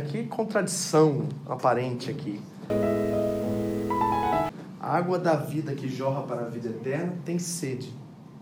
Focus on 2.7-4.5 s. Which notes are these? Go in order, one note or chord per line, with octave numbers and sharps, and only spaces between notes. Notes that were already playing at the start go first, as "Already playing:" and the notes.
Already playing: A2 G#3 B3 D#5
E5
D#5
A2 G#3 B3
B5
A5
G#5
F#5
D#3 E5